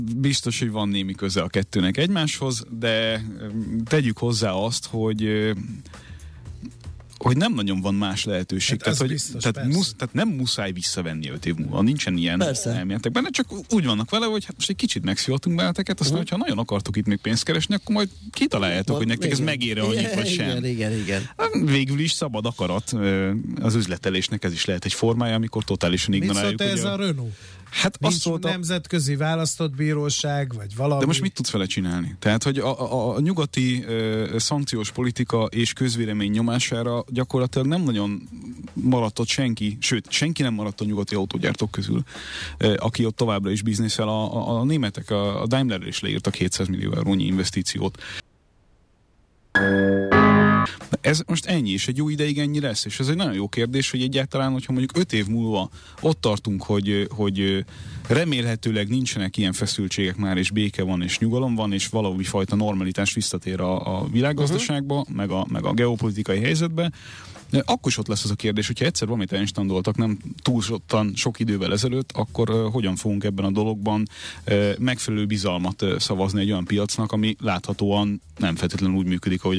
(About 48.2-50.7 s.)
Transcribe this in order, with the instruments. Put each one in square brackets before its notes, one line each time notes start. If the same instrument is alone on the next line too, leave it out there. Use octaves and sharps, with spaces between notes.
[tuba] G2 [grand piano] G#6
[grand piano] G#1 B6 [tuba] G#3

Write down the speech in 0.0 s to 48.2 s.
biztos, hogy van némi köze a kettőnek egymáshoz, de tegyük hozzá azt, hogy hogy nem nagyon van más lehetőség. Hát tehát, hogy, biztos, tehát, musz, tehát nem muszáj visszavenni öt év múlva. Nincsen ilyen elméletek benne, csak úgy vannak vele, hogy hát most egy kicsit megszívottunk beleteket, aztán, uh-huh. hogyha nagyon akartok itt még pénzt keresni, akkor majd kitaláljátok, hogy nektek igen. ez megére annyit, vagy sem. Igen, igen, igen. Hát végül is szabad akarat az üzletelésnek, ez is lehet egy formája, amikor totálisan ignoráljuk. Mit ez a Renault? Hát Nincs azt szólta, nemzetközi választott bíróság, vagy valami. De most mit tudsz vele csinálni? Tehát, hogy a, a, a nyugati ö, szankciós politika és közvélemény nyomására gyakorlatilag nem nagyon maradt ott senki, sőt, senki nem maradt a nyugati autógyártók közül, ö, aki ott továbbra is bizniszel. A, a, a németek, a, a Daimler is leírtak 700 millió eurónyi investíciót.